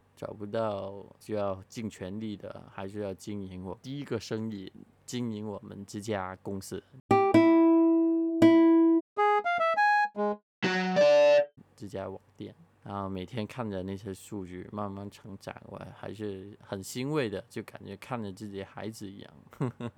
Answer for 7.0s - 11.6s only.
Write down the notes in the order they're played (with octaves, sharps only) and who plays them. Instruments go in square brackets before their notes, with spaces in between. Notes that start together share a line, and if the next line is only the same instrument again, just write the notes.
[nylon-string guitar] G4
E4
E4
[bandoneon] G#4
F5
E5
G#5
G#3
[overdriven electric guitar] F#3 F#4
A4 D5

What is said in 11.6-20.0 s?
这家网店。然后每天看着那些数据慢慢成长，我还是很欣慰的，就感觉看着自己孩子一样，